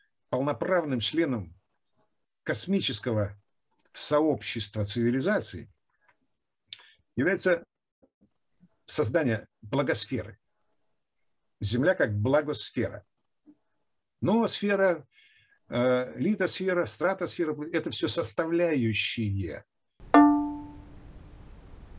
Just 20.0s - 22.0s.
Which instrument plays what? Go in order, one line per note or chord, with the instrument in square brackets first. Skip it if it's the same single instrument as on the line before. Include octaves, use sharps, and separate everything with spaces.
[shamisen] D4 F5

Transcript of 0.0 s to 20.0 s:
полноправным членом космического сообщества цивилизаций, является создание благосферы– Земля как благосфера. Но сфера, э, литосфера, стратосфера– это все составляющие.